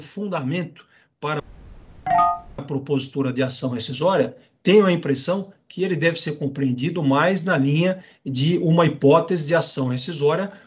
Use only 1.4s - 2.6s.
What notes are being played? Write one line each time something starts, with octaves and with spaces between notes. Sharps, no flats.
F5 F#5 A5 D#6